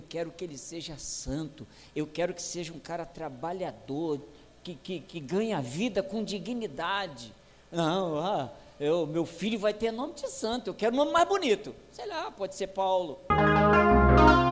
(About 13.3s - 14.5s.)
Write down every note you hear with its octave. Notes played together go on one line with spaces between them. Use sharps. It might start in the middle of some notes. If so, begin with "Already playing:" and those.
Already playing: D#2 G#4
G#3
G#4
G#3
G#3 F4
C2
C3
D#4
F4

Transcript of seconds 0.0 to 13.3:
quero que ele seja santo, eu quero que seja um cara trabalhador, que, que, que ganha vida com dignidade. Não, ah, eu, meu filho vai ter nome de santo, eu quero um nome mais bonito. Sei lá, pode ser Paulo,